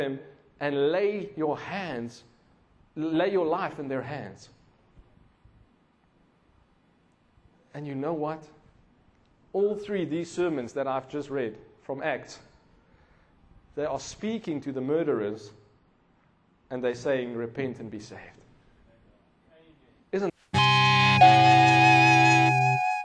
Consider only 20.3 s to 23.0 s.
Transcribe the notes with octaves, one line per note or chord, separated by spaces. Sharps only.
G2 C3 G#5 C6
E4 C#5 F#5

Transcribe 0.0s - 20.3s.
him and lay your hands, lay your life in their hands? And you know what? All three these sermons that I've just read from Acts, they are speaking to the murderers and they're saying, Repent and be saved. Isn't